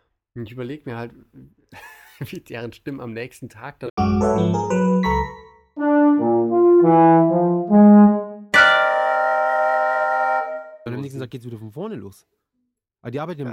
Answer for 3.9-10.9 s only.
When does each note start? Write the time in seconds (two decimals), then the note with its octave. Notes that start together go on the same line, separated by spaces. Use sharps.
3.97 A1 F#2 F#3 G#3 F#4 D6
4.21 A4 B4 C#5 E5 F#5
4.34 G#2 F3 B3
4.54 G#4 A#4
4.70 F#3 B4
5.03 C#2 A4 A#5 B5 C#6 B6
5.79 D4
6.19 A#2
6.50 F4
6.82 E3
7.30 F3
7.70 G#3
8.54 C4 A#4 D5 D#5 F6 F#6 B6